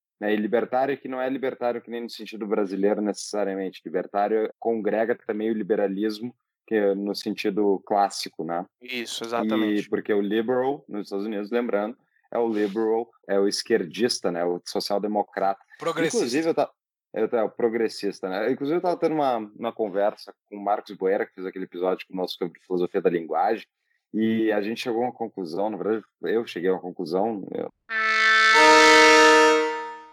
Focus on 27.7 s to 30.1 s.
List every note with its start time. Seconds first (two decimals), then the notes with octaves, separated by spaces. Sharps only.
27.91 A3
28.55 D#4 A#4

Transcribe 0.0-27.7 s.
né, e libertário que não é libertário que nem no sentido brasileiro necessariamente, libertário congrega também o liberalismo que é no sentido clássico, né? Isso, exatamente. E porque o liberal nos Estados Unidos, lembrando, é o liberal, é o esquerdista, né? O social-democrata. Progressista. Inclusive, eu tava, eu tava, progressista, né? Inclusive, eu estava tendo uma, uma conversa com o Marcos Boeira, que fez aquele episódio com o nosso sobre filosofia da linguagem, e a gente chegou a uma conclusão, na verdade, eu cheguei a uma conclusão, eu